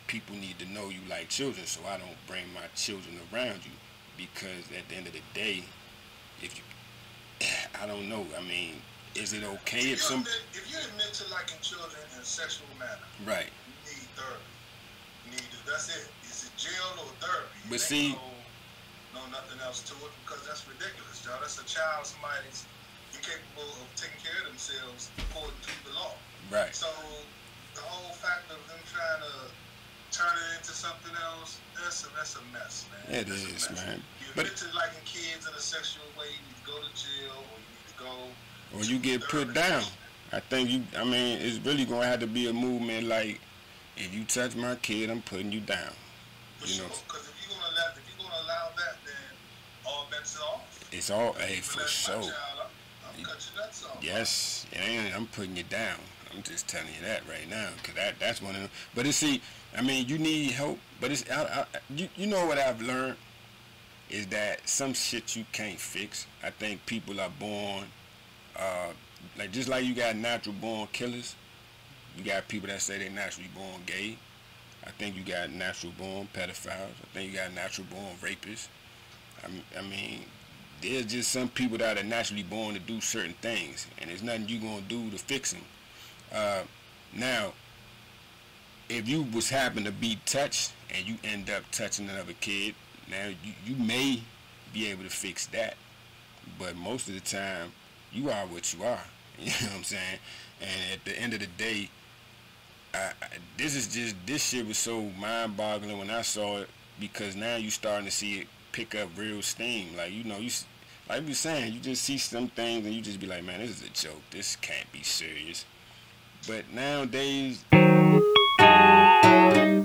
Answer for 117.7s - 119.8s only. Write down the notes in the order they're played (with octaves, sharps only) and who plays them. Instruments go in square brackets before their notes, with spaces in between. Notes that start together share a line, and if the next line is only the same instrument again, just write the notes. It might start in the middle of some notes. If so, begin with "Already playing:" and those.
[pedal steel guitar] D#3 F#3 [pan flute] C5
[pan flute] G#4
[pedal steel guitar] C#6
[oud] F2 G3 D#4 [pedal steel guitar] F#4 G#4 [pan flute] A5
[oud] F#3 E4
G3 D#4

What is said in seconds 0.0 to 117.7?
people need to know you like children, so I don't bring my children around you. Because at the end of the day, if you, I don't know. I mean, is it okay if, if some admit, if you admit to liking children in a sexual manner, right? You need therapy. You need to, that's it. Is it jail or therapy? But see, no, no, nothing else to it because that's ridiculous, y'all. That's a child. Somebody's incapable of taking care of themselves according to the law. Right. So the whole fact of them trying to turn it into something else, that's a that's a mess, man. It that's is, man. You but, admit to liking kids in a sexual way, you need to go to jail or you need to go or you get put down. I think you. I mean, it's really going to have to be a movement like, if you touch my kid, I'm putting you down. For you sure, because if you're gonna allow, if you're gonna allow that, then all bets are off. It's all, hey, for sure. Child, I'm, yes, and I'm putting you down. I'm just telling you that right now, cause that that's one of them. But it's see, I mean, you need help, but it's I, I, you you know what I've learned is that some shit you can't fix. I think people are born uh, like just like you got natural born killers, you got people that say they're naturally born gay. I think you got natural born pedophiles. I think you got natural born rapists. I, I mean, there's just some people that are naturally born to do certain things, and there's nothing you gonna do to fix them. Uh, now, if you was happen to be touched and you end up touching another kid, now you, you may be able to fix that, but most of the time you are what you are. You know what I'm saying? And at the end of the day, I, this is just this shit was so mind-boggling when I saw it because now you starting to see it pick up real steam. Like you know, you like we saying, you just see some things and you just be like, man, this is a joke. This can't be serious. But nowadays,